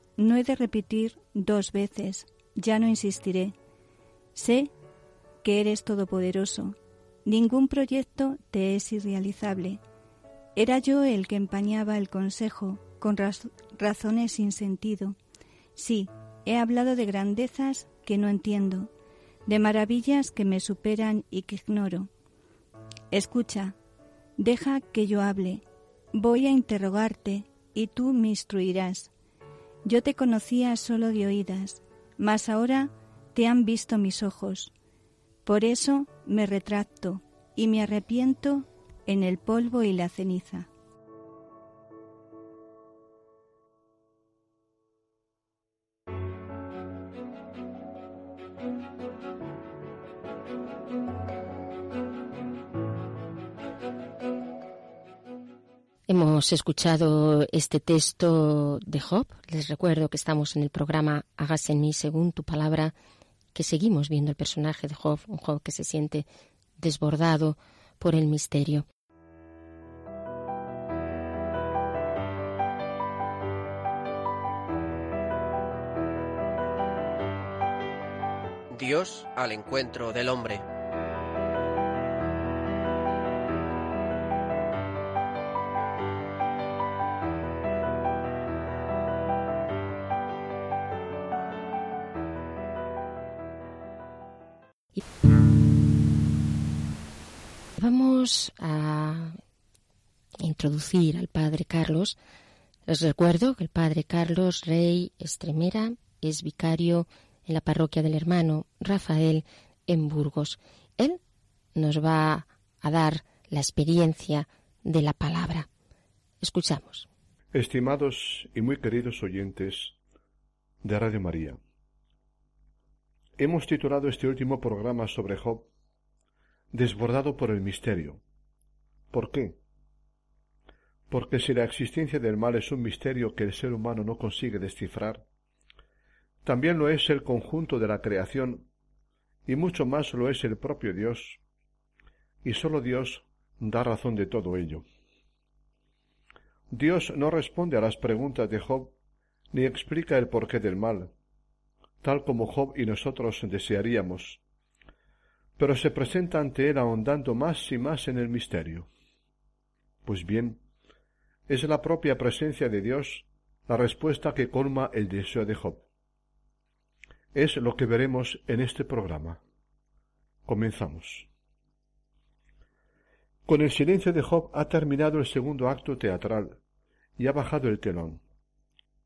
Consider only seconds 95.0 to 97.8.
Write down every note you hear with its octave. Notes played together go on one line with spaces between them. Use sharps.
E2 A2 D3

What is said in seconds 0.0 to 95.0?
no he de repetir dos veces, ya no insistiré. Sé que eres todopoderoso, ningún proyecto te es irrealizable. Era yo el que empañaba el consejo con razones sin sentido. Sí, he hablado de grandezas que no entiendo, de maravillas que me superan y que ignoro. Escucha, deja que yo hable. Voy a interrogarte y tú me instruirás. Yo te conocía solo de oídas, mas ahora te han visto mis ojos. Por eso me retracto y me arrepiento en el polvo y la ceniza. Hemos escuchado este texto de Job. Les recuerdo que estamos en el programa Hágase en mí según tu palabra, que seguimos viendo el personaje de Job, un Job que se siente desbordado por el misterio. Dios al encuentro del hombre. Y